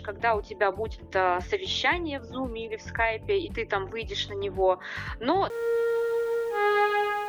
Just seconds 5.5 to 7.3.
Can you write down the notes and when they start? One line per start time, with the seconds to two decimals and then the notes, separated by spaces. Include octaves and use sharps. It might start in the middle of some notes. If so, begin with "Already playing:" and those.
Already playing: A#4
6.52 G#4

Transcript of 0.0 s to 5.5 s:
когда у тебя будет а, совещание в Zoom или в Skype, и ты там выйдешь на него. Но